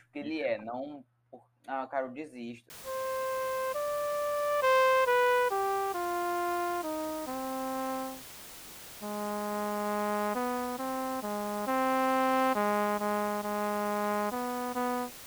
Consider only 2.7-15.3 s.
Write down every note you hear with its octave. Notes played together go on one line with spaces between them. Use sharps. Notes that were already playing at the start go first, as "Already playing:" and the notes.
C5
D5
C5
B4
G4
F4
D#4
C4
G#3
B3
C4
G#3
C4
G#3
G#3
G#3
B3
B3